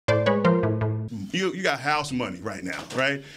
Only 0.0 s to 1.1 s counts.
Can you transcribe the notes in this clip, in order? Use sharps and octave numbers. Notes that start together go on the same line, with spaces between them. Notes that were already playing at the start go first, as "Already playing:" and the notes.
A2 C5 D5
G#3 B4 C#5
F3 A#4 C5
A2
A2